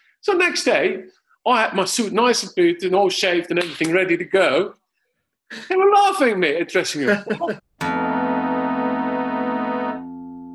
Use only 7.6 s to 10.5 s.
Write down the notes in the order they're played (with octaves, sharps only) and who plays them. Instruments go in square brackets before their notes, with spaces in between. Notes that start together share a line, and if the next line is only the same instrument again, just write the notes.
[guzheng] F2 [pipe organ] A3 B3 D#4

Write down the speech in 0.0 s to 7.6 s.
So next day, I had my suit nice and booted and all shaved and everything ready to go. They were laughing at me at dressing room.